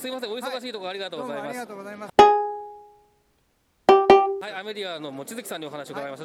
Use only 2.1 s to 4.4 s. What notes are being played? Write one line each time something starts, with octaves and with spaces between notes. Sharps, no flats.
G#4
G4
G4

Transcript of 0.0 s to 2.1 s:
すみませんお忙しいところありがとうございます。ありがとうございます。